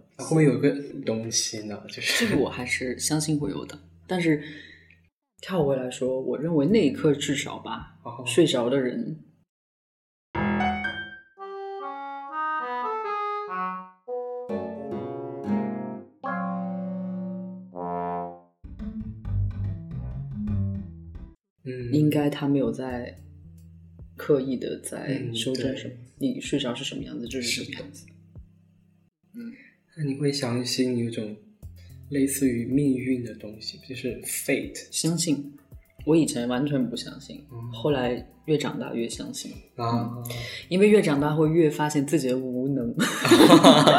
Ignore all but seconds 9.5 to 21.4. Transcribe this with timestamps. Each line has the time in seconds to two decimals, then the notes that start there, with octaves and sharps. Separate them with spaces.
10.35 E1
10.60 F#5
10.84 G6
11.40 G4
11.81 C#4
12.31 D#4
12.61 B3
12.84 A4
13.04 G#4
13.49 F#3
14.08 B3
14.49 F#2 A3 D5 A5
14.78 C#3
14.91 B2 F4
15.44 G#2 C3 A#3
16.24 A#2 F#3 C4 C#5 F5
17.75 F2
18.64 D4
18.79 A3
19.00 A2
19.25 G1
19.51 G1
19.64 E3
19.91 B1
20.11 C#3
20.31 G#2
20.47 G2
20.75 E2
21.15 E4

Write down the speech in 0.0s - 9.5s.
会不会有一个东西呢？就是这个，我还是相信会有的。但是跳回来说，我认为那一刻至少吧，睡着的人，